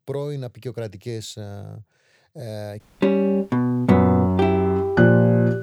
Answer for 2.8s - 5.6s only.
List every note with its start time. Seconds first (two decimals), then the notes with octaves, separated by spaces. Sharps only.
3.02 G3 C#4
3.52 B2
3.89 F#2 A#2 B3
4.39 E4 G4
4.97 A#2 F3 F#6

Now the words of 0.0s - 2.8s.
πρώην απεικιοκρατικές ε, ε,